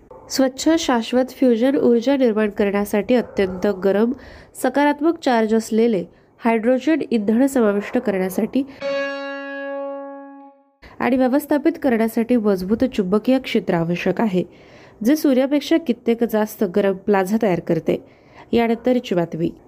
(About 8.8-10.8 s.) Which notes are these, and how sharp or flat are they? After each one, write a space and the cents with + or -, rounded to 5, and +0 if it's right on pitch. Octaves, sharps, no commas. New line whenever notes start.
C#4 +0 C#5 +5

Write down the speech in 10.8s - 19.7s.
आणि व्यवस्थापित करण्यासाठी मजबूत चुंबकीय क्षेत्र आवश्यक आहे जे सूर्यापेक्षा कित्येक जास्त गरम प्लाझा तयार करते. यानंतरची बातमी.